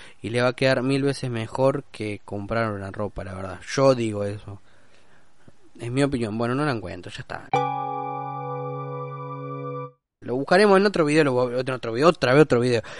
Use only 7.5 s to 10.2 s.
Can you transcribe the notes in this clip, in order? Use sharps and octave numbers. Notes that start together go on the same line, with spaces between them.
C#3 B4 G5 G#5 D6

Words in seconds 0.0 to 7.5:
y le va a quedar mil veces mejor que comprar una ropa, la verdad. Yo digo eso. Es mi opinión. Bueno, no la encuentro, ya está.